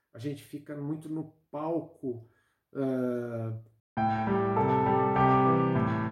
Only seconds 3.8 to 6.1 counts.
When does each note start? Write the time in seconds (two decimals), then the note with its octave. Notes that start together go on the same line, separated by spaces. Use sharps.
3.97 A2 G5
4.27 G3
4.57 C3 A4
4.86 G3
5.16 C3 G4
5.46 E3
5.75 A2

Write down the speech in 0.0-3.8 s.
A gente fica muito no palco uh,